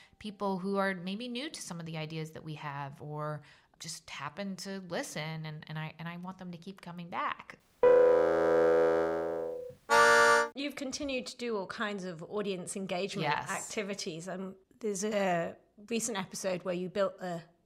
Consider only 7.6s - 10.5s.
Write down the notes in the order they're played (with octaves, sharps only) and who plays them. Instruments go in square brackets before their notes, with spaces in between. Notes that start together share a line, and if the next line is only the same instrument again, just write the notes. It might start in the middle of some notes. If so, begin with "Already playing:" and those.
[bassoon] E2 [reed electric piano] B4 C5
[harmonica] A#3 D4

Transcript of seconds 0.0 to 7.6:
people who are maybe new to some of the ideas that we have or just happen to listen and, and I and I want them to keep coming back.